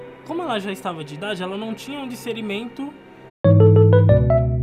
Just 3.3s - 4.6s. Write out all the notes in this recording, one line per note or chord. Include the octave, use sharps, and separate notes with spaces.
G#2 E3 C#5
A4
A4
B4
C#2 B2 D5
E5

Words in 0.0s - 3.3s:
Como ela já estava de idade, ela não tinha um discernimento